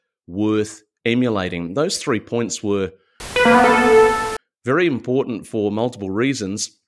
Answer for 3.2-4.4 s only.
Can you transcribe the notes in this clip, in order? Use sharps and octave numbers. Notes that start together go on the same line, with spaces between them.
B4
A#3
B3
A4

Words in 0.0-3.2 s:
worth emulating. Those three points were